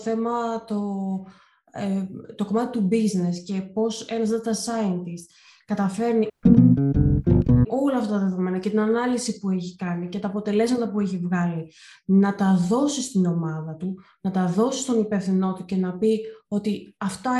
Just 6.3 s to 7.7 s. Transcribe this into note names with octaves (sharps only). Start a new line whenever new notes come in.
D2 F#3 A#3 B3
B2 F3 B3 C4
C#3
F1 C2 D3
G1 C2 B2 F3
D1 B2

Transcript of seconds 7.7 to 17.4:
όλα αυτά τα δεδομένα και την ανάλυση που έχει κάνει και τα αποτελέσματα που έχει βγάλει να τα δώσει στην ομάδα του, να τα δώσει στον υπεύθυνό του και να πει ότι αυτά